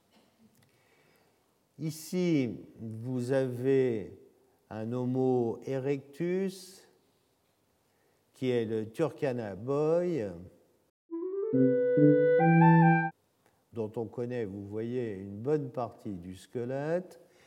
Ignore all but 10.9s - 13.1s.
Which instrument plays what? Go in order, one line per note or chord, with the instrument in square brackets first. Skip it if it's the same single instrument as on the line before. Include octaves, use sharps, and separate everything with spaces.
[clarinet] E4
F#4
G4
A4
[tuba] C3 [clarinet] B4
[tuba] D3
[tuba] E3 [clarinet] G5
[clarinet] A5
G5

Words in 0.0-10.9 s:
Ici, vous avez un Homo erectus qui est le Turkana boy,